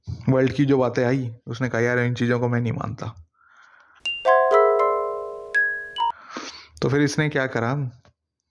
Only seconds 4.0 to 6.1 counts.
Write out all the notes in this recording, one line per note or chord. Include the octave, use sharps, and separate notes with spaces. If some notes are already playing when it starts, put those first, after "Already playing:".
F7
C5 E5 F#5 C6 G#6
G#4 A#4 E5 B5 E6 B6
D5 C6 E6 C7
G#6
A#5 B5 F#7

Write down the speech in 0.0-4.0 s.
वर्ल्ड की जो बातें आई, उसने कहा, यार, इन चीज़ों को मैं नहीं मानता।